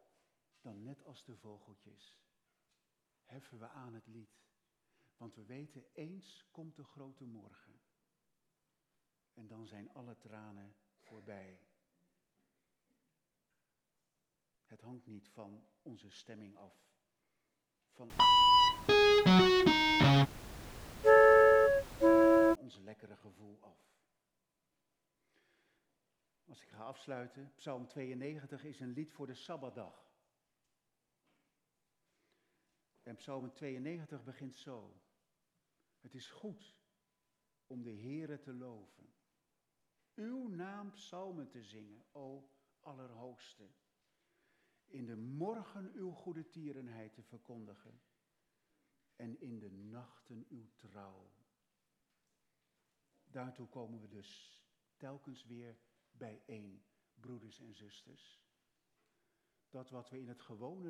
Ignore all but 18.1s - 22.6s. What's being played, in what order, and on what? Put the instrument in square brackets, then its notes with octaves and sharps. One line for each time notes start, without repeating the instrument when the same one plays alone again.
[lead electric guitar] B5
G#4
F#3
F#4
D#4
D#2 C#3
[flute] A4 [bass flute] C#5
[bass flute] E4 [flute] C#5